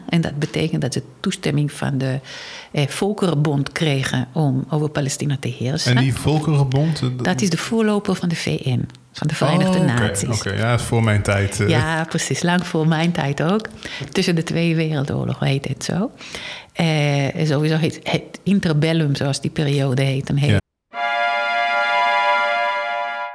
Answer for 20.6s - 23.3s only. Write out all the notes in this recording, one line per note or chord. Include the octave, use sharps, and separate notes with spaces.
D5 F5 G#5 B5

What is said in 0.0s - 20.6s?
En dat betekent dat ze toestemming van de eh, Volkerenbond kregen om over Palestina te heersen. En die Volkerenbond? eh, Dat is de voorloper van de VN, van de Verenigde Oh, Naties. Oké, ja, voor mijn tijd. Ja, precies. Lang voor mijn tijd ook. Tussen de twee wereldoorlogen heet het zo. Eh, sowieso heet het interbellum, zoals die periode heet, een hele Ja.